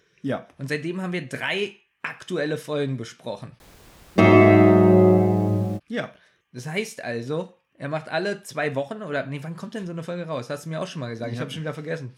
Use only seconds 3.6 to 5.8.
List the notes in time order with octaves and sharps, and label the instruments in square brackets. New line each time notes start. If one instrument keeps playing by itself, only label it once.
[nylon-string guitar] G#2 D#4 E5 [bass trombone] F#3